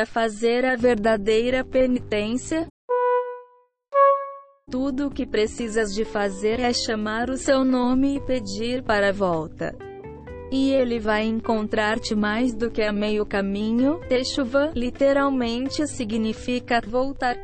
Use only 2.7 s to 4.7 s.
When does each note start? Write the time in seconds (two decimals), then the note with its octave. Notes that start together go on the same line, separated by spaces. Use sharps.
2.90 B4
3.94 C#5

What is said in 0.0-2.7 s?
fazer a verdadeira penitência.